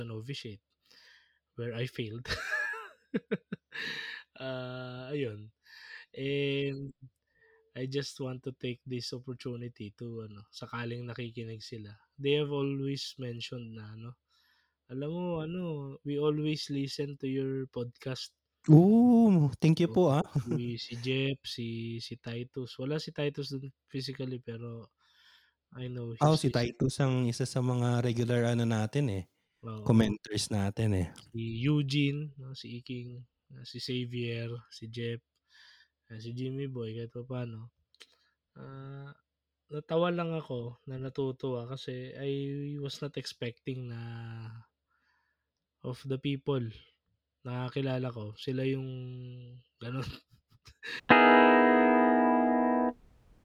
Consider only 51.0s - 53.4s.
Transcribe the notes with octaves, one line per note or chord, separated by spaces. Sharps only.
B3 D#4 E4 G#4 A#4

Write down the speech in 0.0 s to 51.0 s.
novitiate where I failed. Ah, ayun. And I just want to take this opportunity to ano, sakaling nakikinig sila. They have always mentioned na ano, "Alam mo ano, we always listen to your podcast." Oh, thank you po, ah. Si si Jeff, si si Titus. Wala si Titus dun physically pero I know he's si. Titus ang isa sa mga regular ano natin, eh, Oo. commenters natin, eh. Si Eugene, 'no, si Iking, ah, si Xavier, si Jeff, ah, si Jimmy Boy kahit papaano. Ah, natawa lang ako na natutuwa kasi I was not expecting na of the people na kakilala ko, sila yung gano'n.